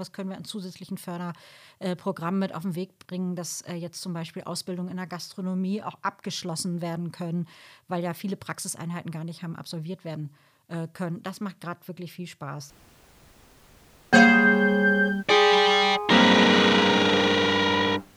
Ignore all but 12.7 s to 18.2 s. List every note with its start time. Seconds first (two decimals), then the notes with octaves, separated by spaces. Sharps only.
14.13 G3 A#3 G#4 C5 C#5 F5 G6
15.29 F4 G#4 D5 G5 G#5
16.10 G2 F#3 A#3 C4 D#4 A#4 B4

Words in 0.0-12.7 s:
was können wir an zusätzlichen Förderprogrammen mit auf den Weg bringen, dass äh, jetzt zum Beispiel Ausbildungen in der Gastronomie auch abgeschlossen werden können, weil ja viele Praxiseinheiten gar nicht haben absolviert werden äh, können. Das macht gerade wirklich viel Spaß.